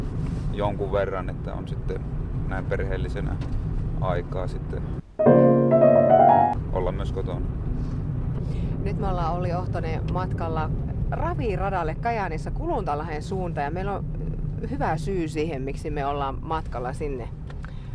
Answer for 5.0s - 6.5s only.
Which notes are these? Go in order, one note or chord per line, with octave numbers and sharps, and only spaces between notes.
D#5
C#3 F3 A#3 C5 D5
E5
C#5 D#5
D5 E5
E5 F#5
F5 G5
G#5 A#5